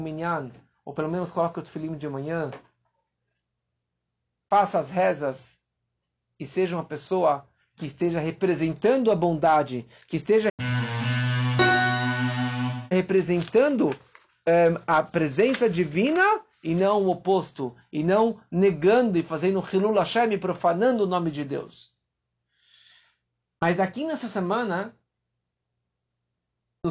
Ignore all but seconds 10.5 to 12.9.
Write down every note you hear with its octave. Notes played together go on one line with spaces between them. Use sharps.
B2
A#2
B2
B2 F#4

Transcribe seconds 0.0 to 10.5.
minyan, ou pelo menos coloque o tefilim de manhã, faça as rezas e seja uma pessoa que esteja representando a bondade, que esteja